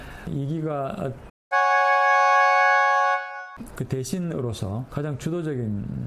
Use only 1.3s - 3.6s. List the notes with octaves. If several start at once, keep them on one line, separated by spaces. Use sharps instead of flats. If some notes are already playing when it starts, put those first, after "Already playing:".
C#5 F#5 G#5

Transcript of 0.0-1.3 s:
이기가